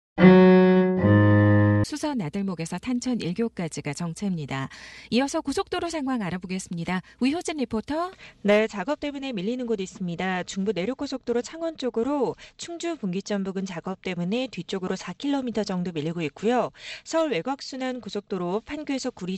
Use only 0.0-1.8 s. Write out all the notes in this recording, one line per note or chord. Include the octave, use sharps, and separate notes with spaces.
F#3
G#2